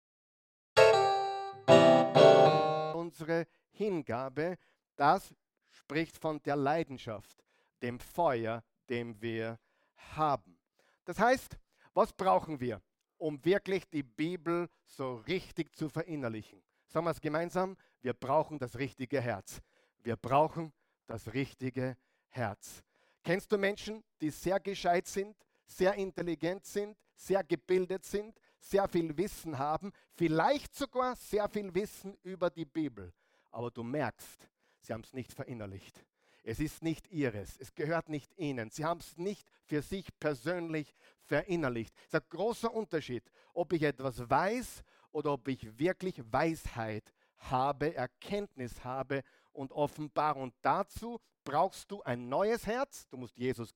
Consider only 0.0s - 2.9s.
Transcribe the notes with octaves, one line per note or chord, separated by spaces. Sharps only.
A4 A#4 C5 C#5 D#5 E5
G4
C3 E3 G3 B3 A#5
C3 D#3 F#3 G3 A3 D4
D#3